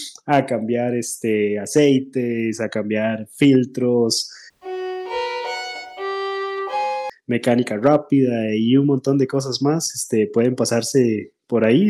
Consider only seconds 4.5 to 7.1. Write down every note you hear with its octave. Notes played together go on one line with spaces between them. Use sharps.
F#4
A#4 B4
F#5
G4
C5 G#5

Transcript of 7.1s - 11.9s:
mecánica rápida y un montón de cosas más, este, pueden pasarse por ahí.